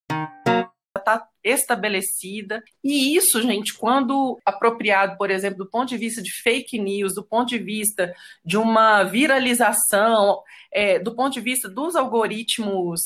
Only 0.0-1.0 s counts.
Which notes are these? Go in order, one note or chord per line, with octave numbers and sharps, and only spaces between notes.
D#3
F#3 A#3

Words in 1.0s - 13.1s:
está estabelecida. E isso, gente, quando apropriado, por exemplo, do ponto de vista de fake news, do ponto de vista de uma viralização, é, do ponto de vista dos algoritmos